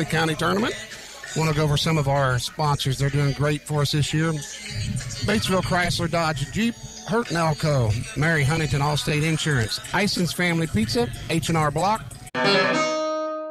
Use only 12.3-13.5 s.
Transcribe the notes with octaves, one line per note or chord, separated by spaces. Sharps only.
B2
G3
F#3
B2
D#4